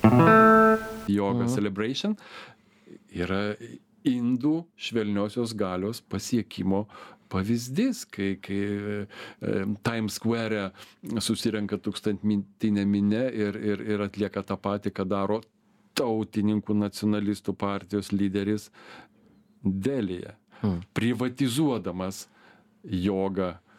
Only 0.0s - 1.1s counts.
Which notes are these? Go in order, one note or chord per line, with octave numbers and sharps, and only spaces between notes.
A2
B2
E3
A3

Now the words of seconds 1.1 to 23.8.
Yoga Mhm. Celebration, yra indų švelniosios galios pasiekimo pavyzdys, kai, kai e, Times Square susirenka tūkstantmintinė minė ir, ir, ir atlieka tą patį, ką daro tautininkų nacionalistų partijos lyderis Delija, Hmm. privatizuodamas jogą